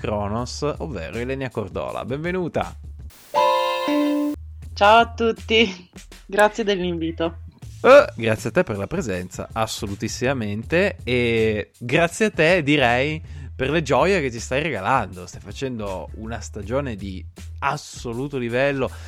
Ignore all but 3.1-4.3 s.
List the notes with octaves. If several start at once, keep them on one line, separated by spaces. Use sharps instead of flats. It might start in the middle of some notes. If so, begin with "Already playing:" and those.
F4 C5 D5 A5 B5
D4